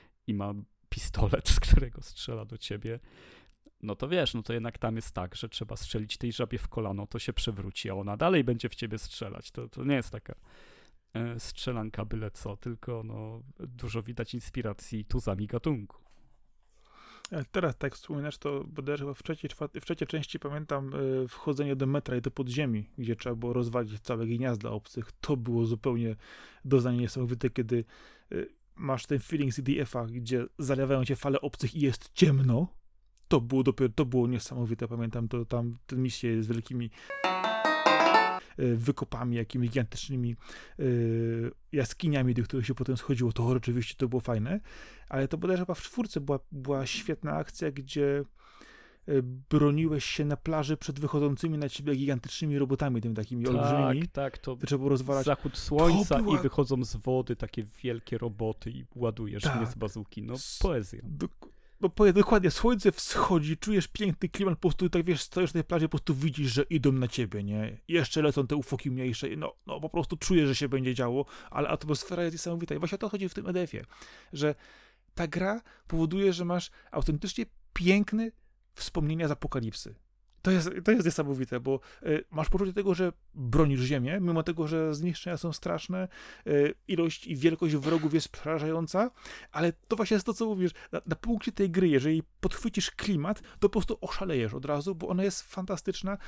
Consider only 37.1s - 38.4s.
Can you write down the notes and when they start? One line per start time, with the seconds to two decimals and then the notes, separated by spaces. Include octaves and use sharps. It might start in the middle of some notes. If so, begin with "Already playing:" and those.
Already playing: C#5
37.24 F#3
37.44 A3
37.65 D#4
37.86 D#3 C5
38.00 E4
38.06 F#3
38.14 A4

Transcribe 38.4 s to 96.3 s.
e, wykopami, jakimiś gigantycznymi e, jaskiniami, do których się potem schodziło, to rzeczywiście to było fajne, ale to bodajże chyba w czwórce była, była świetna akcja, gdzie e, broniłeś się na plaży przed wychodzącymi na ciebie gigantycznymi robotami, tymi takimi tak, olbrzymimi. Tak, to, trzeba było rozwalać. Zachód słońca była... i wychodzą z wody takie wielkie roboty i ładujesz tak. z bazuki. No, poezja. Do bo powiem dokładnie, słońce wschodzi, czujesz piękny klimat, po prostu tak wiesz, stoisz na tej plaży, po prostu widzisz, że idą na ciebie, nie? jeszcze lecą te ufoki mniejsze, no, no po prostu czujesz, że się będzie działo, ale atmosfera jest niesamowita. I właśnie o to chodzi w tym EDF-ie, że ta gra powoduje, że masz autentycznie piękne wspomnienia z apokalipsy. To jest, to jest niesamowite, bo y, masz poczucie tego, że bronisz ziemię, mimo tego, że zniszczenia są straszne, y, ilość i wielkość wrogów jest przerażająca, ale to właśnie jest to, co mówisz. Na, na punkcie tej gry, jeżeli podchwycisz klimat, to po prostu oszalejesz od razu, bo ona jest fantastyczna.